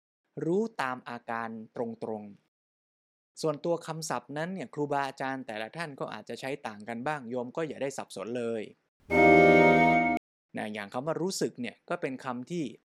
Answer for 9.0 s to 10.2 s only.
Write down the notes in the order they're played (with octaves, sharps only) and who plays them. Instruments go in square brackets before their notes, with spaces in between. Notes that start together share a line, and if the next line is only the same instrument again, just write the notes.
[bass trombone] E2 [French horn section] F3 G4 D5 [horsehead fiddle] D#4 F5 [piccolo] C#7